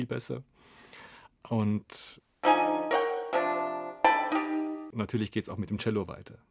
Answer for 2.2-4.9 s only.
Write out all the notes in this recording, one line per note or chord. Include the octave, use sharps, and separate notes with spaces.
D3 F3 D#4 G#5
A#4 C#5 F#5 G5
C3 F3 D4
D3 G5 A5 B5
D#4 G4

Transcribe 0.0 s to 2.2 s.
besser. Und